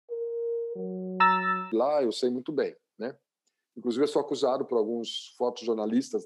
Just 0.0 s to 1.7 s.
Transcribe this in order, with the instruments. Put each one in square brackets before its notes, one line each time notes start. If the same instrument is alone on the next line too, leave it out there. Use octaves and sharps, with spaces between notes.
[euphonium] A#4
F#3
[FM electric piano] A#5 E6 A6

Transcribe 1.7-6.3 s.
lá, eu sei muito bem, né? Inclusive, eu sou acusado por alguns fotojornalistas